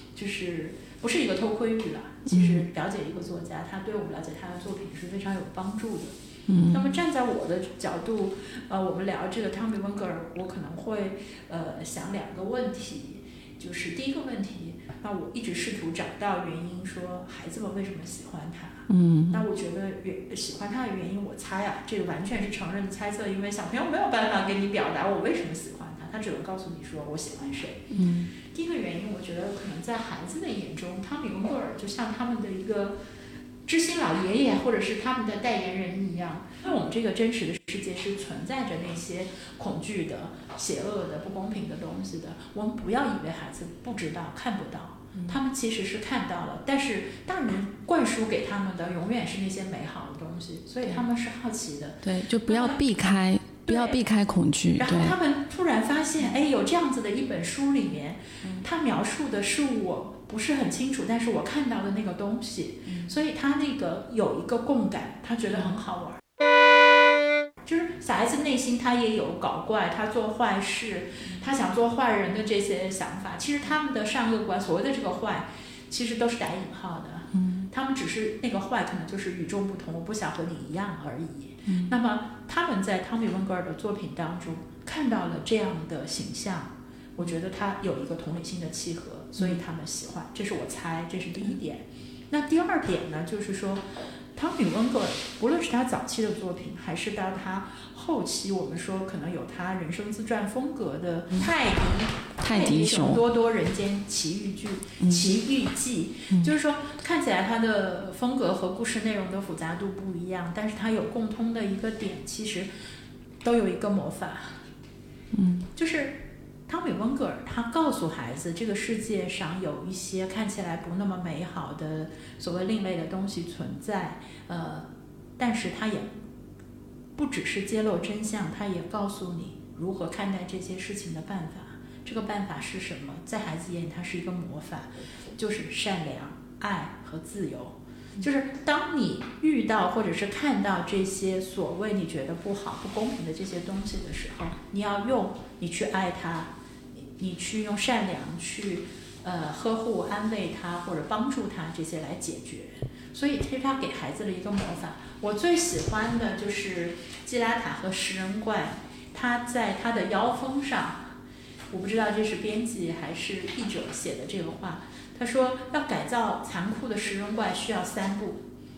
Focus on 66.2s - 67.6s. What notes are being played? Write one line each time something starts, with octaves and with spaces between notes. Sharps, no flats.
D4 B4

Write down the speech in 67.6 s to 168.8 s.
就是小孩子内心他也有搞怪，他做坏事，他想做坏人的这些想法。其实他们的善恶观，所谓的这个坏，其实都是打引号的。嗯，他们只是那个坏，可能就是与众不同，我不想和你一样而已。嗯，那么他们在汤米·温格尔的作品当中看到了这样的形象。我觉得他有一个同理心的契合，所以他们喜欢，这是我猜，这是第一点。那第二点呢，就是说，汤米·温格尔，无论是他早期的作品，还是到他后期，我们说可能有他人生自传风格的《泰迪泰迪熊。多多人间奇遇剧》奇遇记》，就是说看起来他的风格和故事内容的复杂度不一样，但是他有共通的一个点，其实都有一个魔法，嗯，就是。汤米·温格尔他告诉孩子，这个世界上有一些看起来不那么美好的所谓另类的东西存在，呃，但是他也不只是揭露真相，他也告诉你如何看待这些事情的办法。这个办法是什么？在孩子眼里，它是一个魔法，就是善良、爱和自由。就是当你遇到或者是看到这些所谓你觉得不好、不公平的这些东西的时候，你要用你去爱它，你去用善良去呃呵护、安慰他或者帮助他这些来解决。所以这是他给孩子的一个魔法。我最喜欢的就是基拉塔和食人怪，他在他的腰封上，我不知道这是编辑还是译者写的这个话。他说要改造残酷的食人怪需要三步，